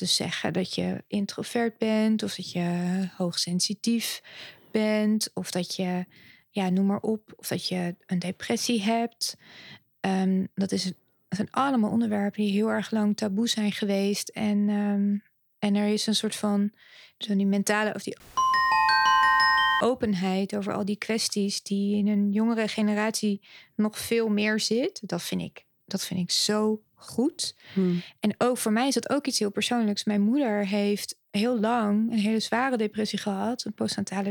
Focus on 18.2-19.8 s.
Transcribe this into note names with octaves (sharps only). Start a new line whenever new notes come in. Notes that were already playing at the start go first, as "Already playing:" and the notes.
C6
A#6
A5
G6
C6
A#6
A#6
G7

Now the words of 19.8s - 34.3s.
openheid over al die kwesties die in een jongere generatie nog veel meer zit. Dat vind ik, dat vind ik zo goed. Hm. En ook voor mij is dat ook iets heel persoonlijks. Mijn moeder heeft heel lang een hele zware depressie gehad, een postnatale